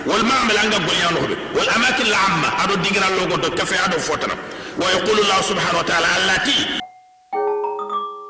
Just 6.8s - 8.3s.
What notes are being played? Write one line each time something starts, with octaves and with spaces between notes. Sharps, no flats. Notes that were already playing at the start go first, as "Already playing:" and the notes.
Already playing: F#5
E4 G#4 C#5 G5
A5
A#5
D#6
D#6
D6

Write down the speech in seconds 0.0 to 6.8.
والمعمل أن قد قولنا نهبه والأماكن العامة. هذا دكان اللوغو دكان فيها دو فوتنا. ويقول الله سبحانه وتعالى التي